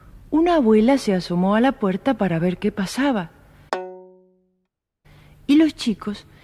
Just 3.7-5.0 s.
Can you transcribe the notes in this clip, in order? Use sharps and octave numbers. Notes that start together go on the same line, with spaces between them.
F#3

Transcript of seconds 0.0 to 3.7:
una abuela se asomó a la puerta para ver qué pasaba.